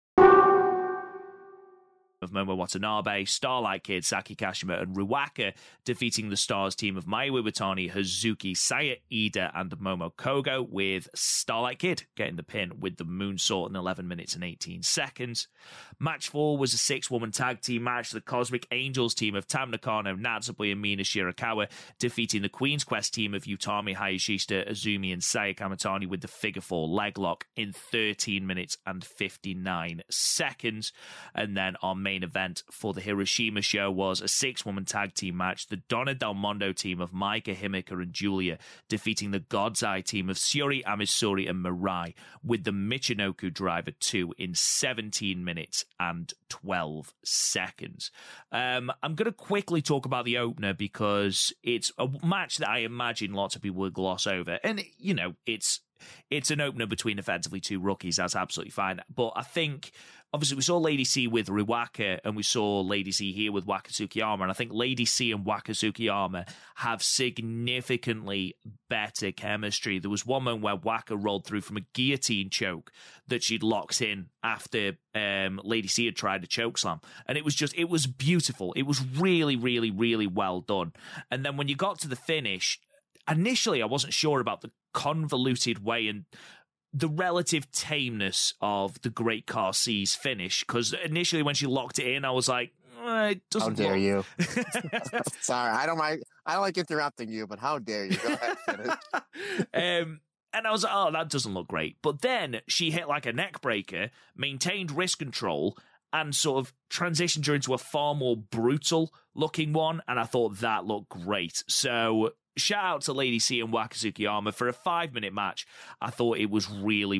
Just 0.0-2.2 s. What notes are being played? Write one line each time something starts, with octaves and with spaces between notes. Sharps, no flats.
F#4 G4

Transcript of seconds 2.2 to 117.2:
of Momo Watanabe, Starlight Kid, Saki Kashima, and Ruaka defeating the Stars team of Mayu Iwatani, Hazuki, Saya Iida, and Momo Kohgo, with Starlight Kid getting the pin with the moonsault in 11 minutes and 18 seconds. Match four was a six woman tag team match. The Cosmic Angels team of Tam Nakano, Natsupoi, and Mina Shirakawa defeating the Queen's Quest team of Utami Hayashishita, Azumi, and Saya Kamitani with the figure four leg lock in 13 minutes and 59 seconds. And then our main event for the Hiroshima show was a six woman tag team match. The Donna Del Mondo team of Maika Himika and Giulia defeating the God's Eye team of Syuri Ami Sohrei and Mirai with the Michinoku Driver 2 in 17 minutes and 12 seconds. Um, I'm going to quickly talk about the opener because it's a match that I imagine lots of people will gloss over. And, you know, it's it's an opener between effectively two rookies. That's absolutely fine. But I think, obviously, we saw Lady C with Ruaka and we saw Lady C here with Waka Tsukiyama. And I think Lady C and Waka Tsukiyama have significantly better chemistry. There was one moment where Waka rolled through from a guillotine choke that she'd locked in after um, Lady C had tried a choke slam. And it was just, it was beautiful. It was really, really, really well done. And then when you got to the finish, initially I wasn't sure about the convoluted way and the relative tameness of the Great Car C's finish. Because initially, when she locked it in, I was like, eh, it doesn't. How dare look- you? Sorry, I don't mind. I don't like interrupting you, but how dare you? Go ahead, finish. um, and I was like, oh, that doesn't look great. But then she hit like a neck breaker, maintained wrist control, and sort of transitioned her into a far more brutal looking one. And I thought that looked great. So shout out to Lady C and Waka Tsukiyama for a five minute match. I thought it was really,